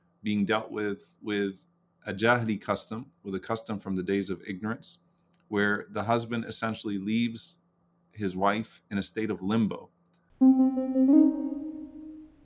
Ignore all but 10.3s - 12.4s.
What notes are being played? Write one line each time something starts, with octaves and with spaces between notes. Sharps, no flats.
C4
C4
C4
C4
C#4
D#4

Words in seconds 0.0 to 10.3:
being dealt with with a jahili custom, with a custom from the days of ignorance, where the husband essentially leaves his wife in a state of limbo,